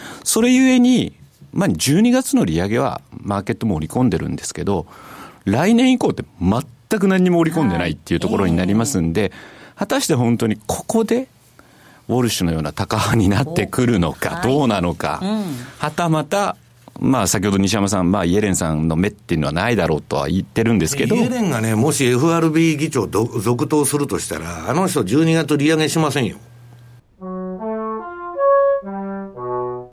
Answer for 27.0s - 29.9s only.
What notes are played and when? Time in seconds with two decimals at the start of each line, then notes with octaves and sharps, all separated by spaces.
27.20 F#3
27.57 A3
28.00 F4
28.36 C#5
28.83 G3
29.35 B2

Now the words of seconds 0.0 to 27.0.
それゆえに、まあ、12月の利上げはマーケットも織り込んでるんですけど、来年以降って全く何にも織り込んでないっていうところになりますんで、果たして本当にここで、ウォルシュのような高派になってくるのか、どうなのか、はたまた、まあ、先ほど西山さん、まあ、イエレンさんの目っていうのはないだろうとは言ってるんですけど。イエレンがね、もし FRB 議長続投するとしたら、あの人12月利上げしませんよ。